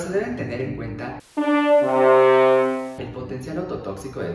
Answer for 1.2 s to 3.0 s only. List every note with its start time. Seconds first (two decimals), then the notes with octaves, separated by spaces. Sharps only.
1.37 D4
1.82 C3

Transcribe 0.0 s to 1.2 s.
se deben tener en cuenta